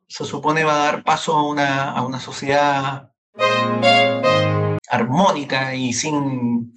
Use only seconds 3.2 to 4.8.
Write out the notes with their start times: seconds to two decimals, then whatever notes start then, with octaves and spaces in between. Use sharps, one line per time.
3.40 A#2 G#3 C4 C5 D#5
3.82 C#5 F5
4.24 G#2 D#3 G#3 C5 D#5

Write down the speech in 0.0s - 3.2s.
se supone va a dar paso a una, a una sociedad